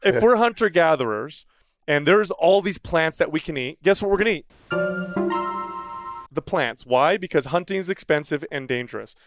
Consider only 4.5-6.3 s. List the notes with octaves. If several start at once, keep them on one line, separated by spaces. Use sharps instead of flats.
F3 F#3 D5 F6
G3 E4 F4
A#5 C6 E6